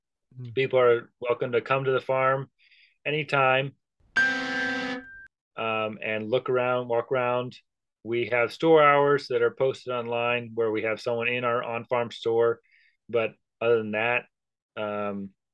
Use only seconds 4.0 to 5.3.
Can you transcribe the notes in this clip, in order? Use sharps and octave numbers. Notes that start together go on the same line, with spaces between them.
B3 C4 G6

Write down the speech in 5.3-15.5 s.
um, and look around, walk around. We have store hours that are posted online where we have someone in our on farm store. But other than that, um,